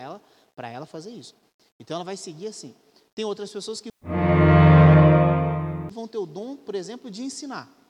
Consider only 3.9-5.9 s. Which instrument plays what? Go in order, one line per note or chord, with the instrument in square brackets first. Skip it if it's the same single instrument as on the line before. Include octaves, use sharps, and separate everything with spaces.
[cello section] F2 D#3 F3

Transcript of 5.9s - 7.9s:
vão ter o dom, por exemplo, de ensinar.